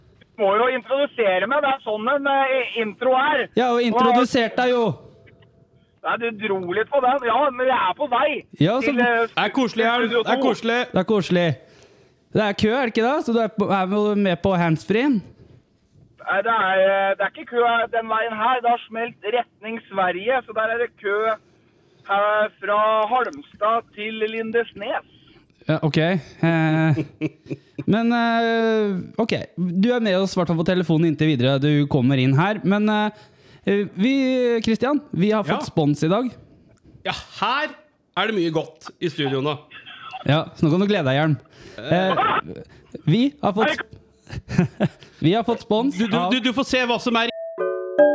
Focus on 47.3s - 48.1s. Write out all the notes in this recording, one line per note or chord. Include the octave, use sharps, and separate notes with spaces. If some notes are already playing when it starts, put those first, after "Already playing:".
Already playing: E5
F#4 A4 C#5
D4 D5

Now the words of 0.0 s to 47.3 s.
må jo introdusere meg. Det er sånn en eh, intro er. Ja, og introdusert deg jo! Nei, du dro litt på den. Ja, men jeg er på vei. Ja, så- til, eh, Det er koselig, her. Det er koselig. Det er koselig. Det er kø, er det ikke det? Så du er, på, er vel med på handsfree-en? Nei, Det er, eh, det er ikke kø den veien her. Det har smelt retning Sverige, så der er det kø her fra Halmstad til Lindesnes. Ja, ok. Eh, men eh, ok, du er med oss hvert på telefonen inntil videre. Du kommer inn her. Men eh, vi, Christian, vi har fått Ja. spons i dag. Ja, her er det mye godt i studio nå. Ja, så nå kan du glede deg, Hjelm. Eh, vi har fått Vi har fått spons Du, du, du, du får se hva som er